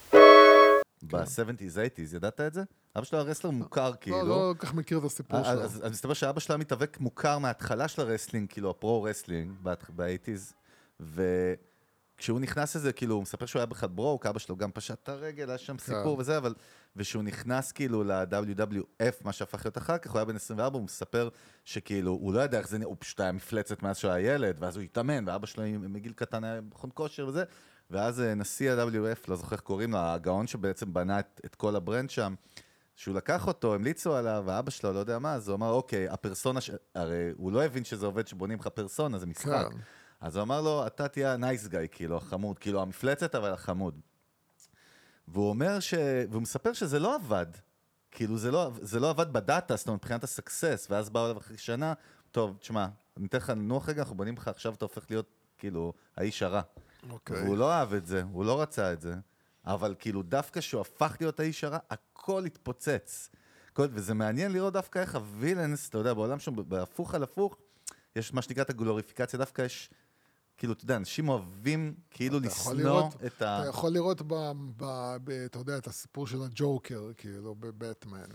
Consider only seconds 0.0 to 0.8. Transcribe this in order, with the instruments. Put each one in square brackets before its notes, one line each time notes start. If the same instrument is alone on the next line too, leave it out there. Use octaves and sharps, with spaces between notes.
[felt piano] D#4 B4 D#5 [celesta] G#4 [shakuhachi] C#5 [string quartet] E5 C#6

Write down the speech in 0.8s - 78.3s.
ב-70's, 80's, ידעת את זה? אבא שלו היה wrestler מוכר, כאילו. לא, לא כל כך מכיר את הסיפור אז, שלו. אז, אז מסתבר שאבא שלו היה מתאבק מוכר מההתחלה של ה wrestling, כאילו ה pro-wrestling ב-80's, כשהוא נכנס לזה, כאילו, הוא מספר שהוא היה בכלל broke, אבא שלו גם פשט את הרגל, היה שם סיפור וזה, אבל... ושהוא נכנס כאילו ל-WWF, מה שהפך להיות אחר כך, הוא היה בן 24, הוא מספר שכאילו, הוא לא ידע איך זה נראה, הוא פשוט היה מפלצת מאז שהוא היה ילד, ואז הוא התאמן, ואבא שלו מגיל קטן היה מכון כושר וזה, ואז אה, נשיא ה-WWF, לא זוכר איך קוראים לו, הגאון שבעצם בנה את, את כל ה brand שם, שהוא לקח אותו, המליצו עליו, ואבא שלו, לא יודע מה, אז הוא אמר, אוקיי, הפרסונה, ש... הרי הוא לא הבין שזה עובד שבונים לך פרסונה, זה משחק. כן. אז הוא אמר לו, אתה תהיה ה nice guy, כאילו, החמוד, כאילו, המפלצת, אבל החמוד. והוא אומר ש... והוא מספר שזה לא עבד. כאילו, זה לא, זה לא עבד בדאטה, זאת אומרת, מבחינת הסקסס, ואז באו אליו אחרי שנה, טוב, תשמע, אני אתן לך לנוח רגע, אנחנו בונים לך, עכשיו אתה הופך להיות, כאילו, האיש הרע. אוקיי. והוא לא אהב את זה, הוא לא רצה את זה, אבל כאילו, דווקא כשהוא הפך להיות האיש הרע, הכל התפוצץ. כל, וזה מעניין לראות דווקא איך הווילנס, אתה יודע, בעולם שם, בהפוך על הפוך, יש מה שנקרא את הגלוריפיקציה, דווקא יש, כאילו, אתה יודע, אנשים אוהבים כאילו לשנוא לראות- את ה... אתה יכול לראות, ב, ב, ב, אתה יודע, את הסיפור של הג'וקר, כאילו, בבטמן.